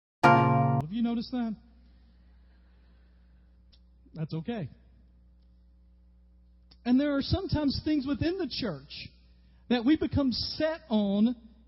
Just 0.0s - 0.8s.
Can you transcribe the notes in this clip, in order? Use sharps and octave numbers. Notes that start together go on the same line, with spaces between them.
A#2 C#3 F3 A#3 F4 A#4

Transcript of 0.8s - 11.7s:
Have you noticed that? That's okay. And there are sometimes things within the church that we become set on